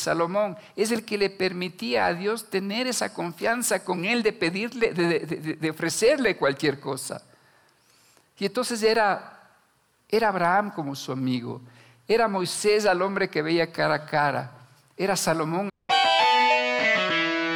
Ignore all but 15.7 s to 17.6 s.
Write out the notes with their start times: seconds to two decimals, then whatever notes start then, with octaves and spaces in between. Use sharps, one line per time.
15.90 F#4 G5
16.05 E4
16.19 B3 A5
16.49 D#5
16.80 A3
16.95 F#3
17.10 E3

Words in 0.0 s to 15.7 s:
Salomón es el que le permitía a Dios tener esa confianza con él de pedirle, de, ofrecerle cualquier cosa. Y entonces era era Abraham como su amigo, era Moisés al hombre que veía cara a cara, era Salomón